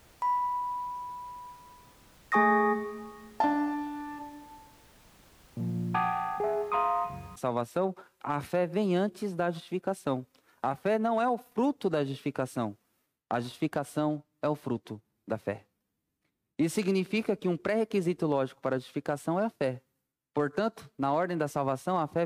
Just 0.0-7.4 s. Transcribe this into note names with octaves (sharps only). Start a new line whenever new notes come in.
B5
A3 G#4 G#5 C#6 D#6 A#6
D4 A5
A#2 F3
F#5 G5 A5 D6 D#6 G#6
G#4 E5
F5 A#5 C6 D#6
C#2 F#2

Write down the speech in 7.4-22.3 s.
salvação, a fé vem antes da justificação. A fé não é o fruto da justificação. A justificação é o fruto da fé. Isso significa que um pré-requisito lógico para a justificação é a fé. Portanto, na ordem da salvação, a fé